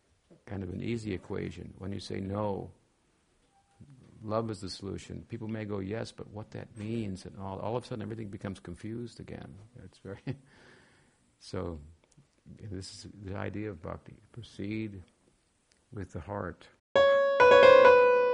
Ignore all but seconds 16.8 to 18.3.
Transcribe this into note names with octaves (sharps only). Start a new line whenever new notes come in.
C#5
B4
C#5
C5
B4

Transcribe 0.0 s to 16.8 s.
kind of an easy equation. When you say no, love is the solution. People may go yes, but what that means and all, all of a sudden everything becomes confused again. It's very, so this is the idea of bhakti. Proceed with the heart.